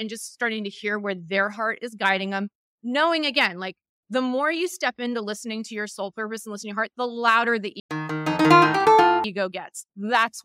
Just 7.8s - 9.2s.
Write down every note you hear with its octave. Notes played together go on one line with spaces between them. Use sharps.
D#3
D#3
F2 D#4
D#4
D#3
F4
A2 D#4
G4
A2
A4
A2 F4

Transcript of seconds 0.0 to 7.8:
and just starting to hear where their heart is guiding them. Knowing again, like the more you step into listening to your soul purpose and listening to your heart, the louder the